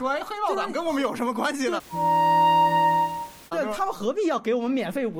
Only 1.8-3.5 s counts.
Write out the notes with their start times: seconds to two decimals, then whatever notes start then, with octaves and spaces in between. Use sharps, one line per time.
1.93 E3 D4 A#5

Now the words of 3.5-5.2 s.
对对，他们何必要给我们免费午